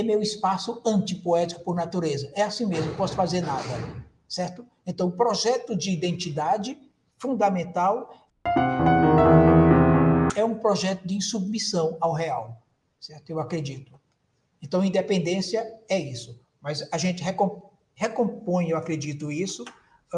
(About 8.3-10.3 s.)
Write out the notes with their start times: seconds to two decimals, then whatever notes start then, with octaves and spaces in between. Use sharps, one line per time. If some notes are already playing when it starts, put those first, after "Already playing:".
8.45 F5
8.56 C3 F#5
8.79 E2
8.86 F#5
9.03 D#3
9.18 E5
9.25 E2
9.47 E2
9.71 C3
9.94 E2